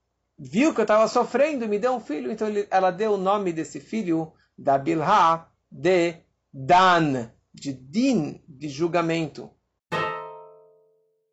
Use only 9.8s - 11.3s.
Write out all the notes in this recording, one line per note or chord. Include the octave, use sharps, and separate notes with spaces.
A4 C5 D#5 E5 A5 A#5